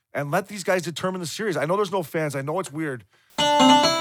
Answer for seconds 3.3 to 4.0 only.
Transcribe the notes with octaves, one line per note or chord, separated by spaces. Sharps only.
D4
C4
D4
E4